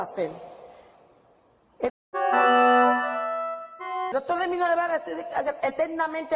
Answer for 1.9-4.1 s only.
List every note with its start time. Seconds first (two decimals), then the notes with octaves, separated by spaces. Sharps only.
2.14 F#4 G4 C#5
2.33 B3 D5 A5 B5 E6 F#6
2.84 D5
3.03 E5
3.80 F#4 C6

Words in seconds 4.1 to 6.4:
doctor Emilio Nevada estoy eternamente